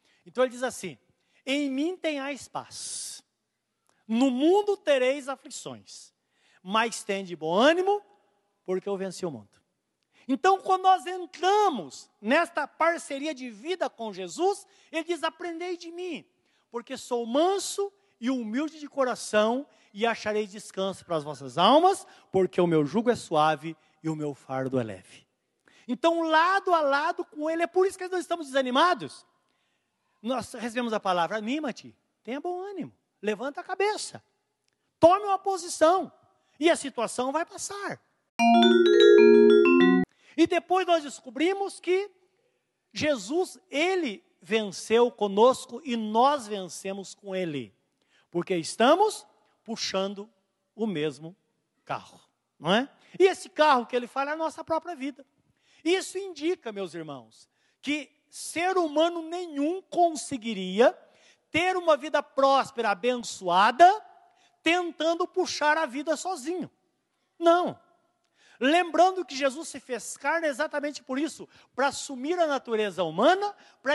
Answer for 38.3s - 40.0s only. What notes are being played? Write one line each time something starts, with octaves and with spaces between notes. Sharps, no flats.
A#3 F5
F4
F#4
F4
F4 G#4
A#4
F4 G#4
A#3
F4
F4
C4
F#3 F#4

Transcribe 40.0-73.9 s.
E depois nós descobrimos que Jesus, ele venceu conosco e nós vencemos com ele, porque estamos puxando o mesmo carro, não é? E esse carro que ele fala é a nossa própria vida. Isso indica, meus irmãos, que ser humano nenhum conseguiria ter uma vida próspera, abençoada, tentando puxar a vida sozinho. Não. Lembrando que Jesus se fez carne exatamente por isso, para assumir a natureza humana, para